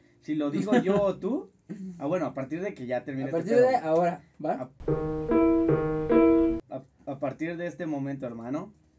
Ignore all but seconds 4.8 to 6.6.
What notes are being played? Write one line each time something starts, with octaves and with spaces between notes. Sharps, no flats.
D#3
A#3 E4
D#3
A#3 E4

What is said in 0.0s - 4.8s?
Si lo digo yo o tú... Ah, bueno, a partir de que ya termine A este partir pedo, de güey. ahora, ¿va?